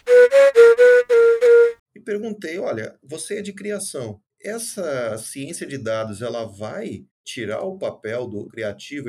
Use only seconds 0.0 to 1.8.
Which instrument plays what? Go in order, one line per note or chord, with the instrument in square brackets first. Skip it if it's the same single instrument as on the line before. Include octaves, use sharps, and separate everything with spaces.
[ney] B4
C#5
A#4
B4
B4
A#4
B4
A#4